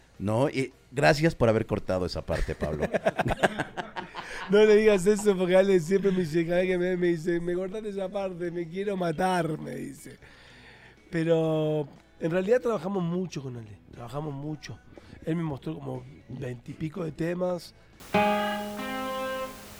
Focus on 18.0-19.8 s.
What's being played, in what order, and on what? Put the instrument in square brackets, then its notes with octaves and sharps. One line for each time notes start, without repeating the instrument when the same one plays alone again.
[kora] G#3 [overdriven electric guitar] G4 G#4
[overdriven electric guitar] C4